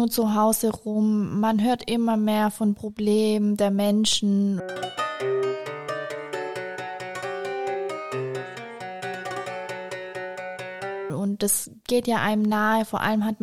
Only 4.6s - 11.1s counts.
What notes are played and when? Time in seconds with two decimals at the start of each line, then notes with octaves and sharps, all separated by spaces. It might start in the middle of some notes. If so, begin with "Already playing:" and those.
Already playing: F#3
4.69 G5
4.76 D4
4.83 F#5
4.98 D4 D#5
5.20 C3
5.43 D#4
5.66 D3
5.88 D#4 D5
6.10 D3
6.33 F#3 A4
6.56 F#3
6.78 F#3
7.00 F#3
7.15 F#4
7.22 F#3 G4
7.45 C4
7.67 F#3
7.89 D#4
8.12 C3 A4
8.35 F#3
8.57 A#3
8.80 F#3
9.02 F#3 G4
9.14 F#4
9.25 F#3 G4
9.31 F#4
9.36 G4
9.46 F#3 A4
9.69 F#3
9.91 F#3
10.15 F#3
10.37 F#3
10.59 F#3
10.82 G3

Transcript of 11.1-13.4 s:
und das geht ja einem nahe. Vor allem hat